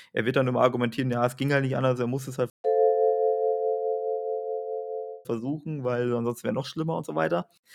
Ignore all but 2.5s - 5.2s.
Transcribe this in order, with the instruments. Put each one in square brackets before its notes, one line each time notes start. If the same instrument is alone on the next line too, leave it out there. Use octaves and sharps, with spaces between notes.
[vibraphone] A4 C5 F5